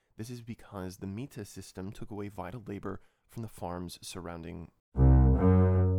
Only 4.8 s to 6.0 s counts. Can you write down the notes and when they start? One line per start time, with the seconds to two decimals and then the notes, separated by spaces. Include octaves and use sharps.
4.98 C2
5.37 F#2